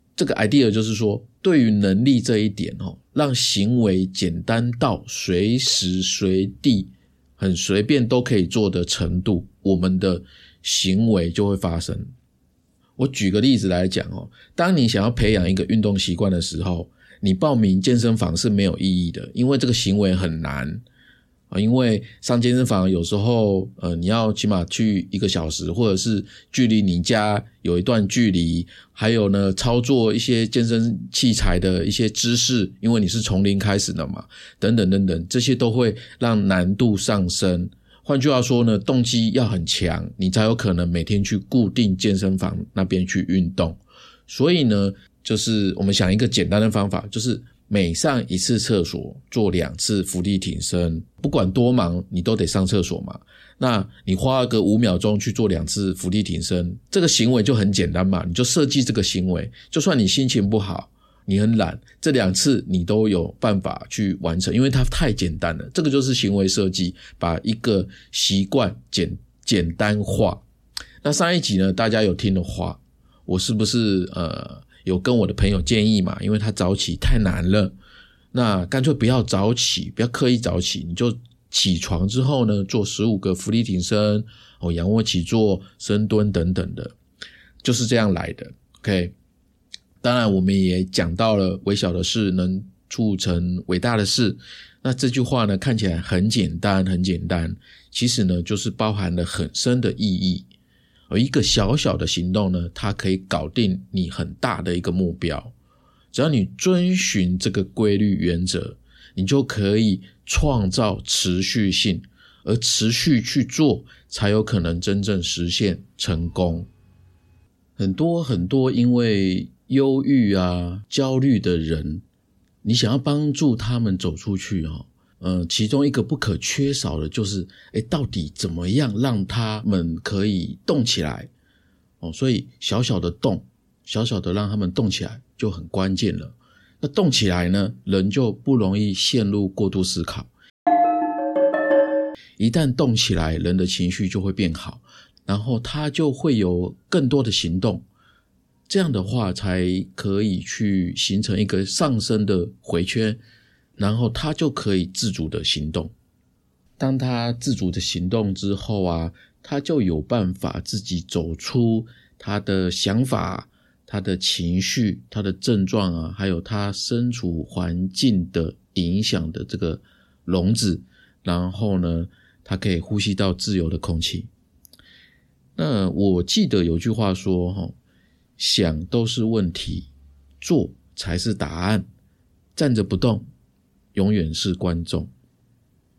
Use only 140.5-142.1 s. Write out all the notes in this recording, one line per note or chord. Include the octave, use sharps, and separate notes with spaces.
D#4 F5
A#4
D#4
C#5
D#4 C#5
A#4 D#5
D#4 C#5
C#5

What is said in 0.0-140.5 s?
这个 idea 就是说，对于能力这一点哦，让行为简单到随时随地、很随便都可以做的程度，我们的行为就会发生。我举个例子来讲哦，当你想要培养一个运动习惯的时候，你报名健身房是没有意义的，因为这个行为很难。因为上健身房有时候，呃，你要起码去一个小时，或者是距离你家有一段距离，还有呢，操作一些健身器材的一些知识，因为你是从零开始的嘛，等等等等，这些都会让难度上升。换句话说呢，动机要很强，你才有可能每天去固定健身房那边去运动。所以呢，就是我们想一个简单的方法，就是。每上一次厕所做两次伏地挺身，不管多忙，你都得上厕所嘛。那你花个五秒钟去做两次伏地挺身，这个行为就很简单嘛。你就设计这个行为，就算你心情不好，你很懒，这两次你都有办法去完成，因为它太简单了。这个就是行为设计，把一个习惯简简单化。那上一集呢，大家有听的话，我是不是呃？有跟我的朋友建议嘛，因为他早起太难了，那干脆不要早起，不要刻意早起，你就起床之后呢，做十五个伏地挺身，哦，仰卧起坐、深蹲等等的，就是这样来的。OK，当然我们也讲到了微小的事能促成伟大的事，那这句话呢看起来很简单，很简单，其实呢就是包含了很深的意义。而一个小小的行动呢，它可以搞定你很大的一个目标。只要你遵循这个规律原则，你就可以创造持续性，而持续去做，才有可能真正实现成功。很多很多因为忧郁啊、焦虑的人，你想要帮助他们走出去哦。呃，其中一个不可缺少的就是，哎，到底怎么样让他们可以动起来？哦，所以小小的动，小小的让他们动起来就很关键了。那动起来呢，人就不容易陷入过度思考。